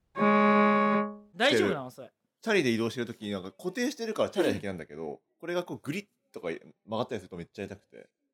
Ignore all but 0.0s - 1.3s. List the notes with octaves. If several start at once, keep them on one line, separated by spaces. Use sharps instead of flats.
G#3 C#5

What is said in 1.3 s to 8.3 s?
大丈夫なの？それ。チャリで移動してるときになんか固定してるからチャリは平気なんだけど、 これがこうグリッとか曲がったりするとめっちゃ痛くて、